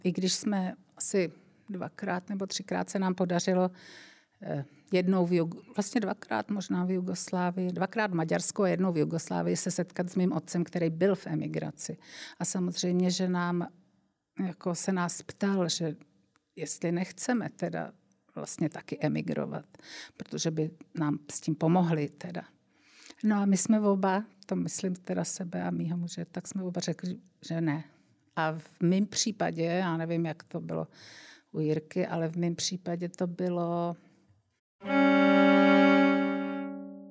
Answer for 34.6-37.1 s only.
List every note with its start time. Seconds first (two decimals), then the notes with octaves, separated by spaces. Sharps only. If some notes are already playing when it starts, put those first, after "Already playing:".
34.85 G3 C#4